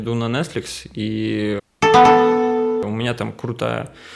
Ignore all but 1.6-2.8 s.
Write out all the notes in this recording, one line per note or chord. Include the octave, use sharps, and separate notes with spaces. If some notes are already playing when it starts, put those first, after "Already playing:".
A4
B3
A4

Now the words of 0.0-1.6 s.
иду на Netflix, и